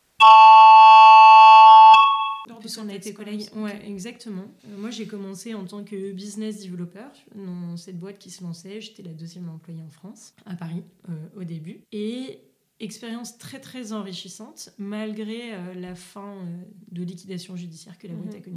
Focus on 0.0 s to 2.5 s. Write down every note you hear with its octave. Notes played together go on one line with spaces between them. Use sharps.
A5 C#6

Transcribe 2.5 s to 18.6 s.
Puisqu'on a été collègues. Ouais, exactement. Euh, moi, j'ai commencé en tant que business developer dans cette boîte qui se lançait. J'étais la deuxième employée en France, à Paris, euh, au début. Et expérience très très enrichissante malgré la fin de liquidation judiciaire que la boîte a mhm, connue.